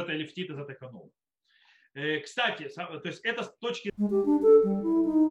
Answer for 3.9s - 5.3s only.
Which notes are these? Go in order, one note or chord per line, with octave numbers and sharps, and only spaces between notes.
G#3
G4
D4
A4
G3
E4
D#4